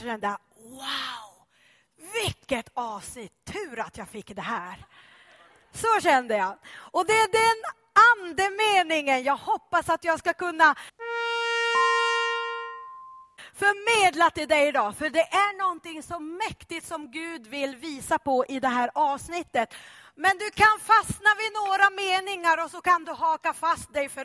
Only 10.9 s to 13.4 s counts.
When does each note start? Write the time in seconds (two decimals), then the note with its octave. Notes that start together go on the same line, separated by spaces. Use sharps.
11.02 A#4
11.75 C6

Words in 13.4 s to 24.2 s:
förmedla till dig idag. För det är någonting så mäktigt som Gud vill visa på i det här avsnittet. Men du kan fastna vid några meningar och så kan du haka fast dig för